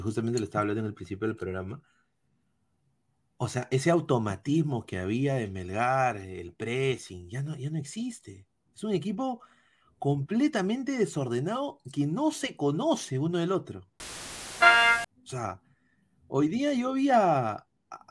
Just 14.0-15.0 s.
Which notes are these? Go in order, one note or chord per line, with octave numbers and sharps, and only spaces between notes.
A#3 F5